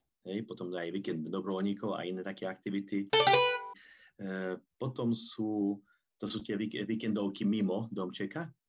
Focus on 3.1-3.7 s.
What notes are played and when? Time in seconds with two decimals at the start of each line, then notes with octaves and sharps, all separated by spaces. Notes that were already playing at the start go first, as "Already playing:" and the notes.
3.13 A4
3.20 D5
3.27 G4
3.33 B4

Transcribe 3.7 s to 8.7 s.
E, potom sú, to sú tie víkendovky mimo domčeka,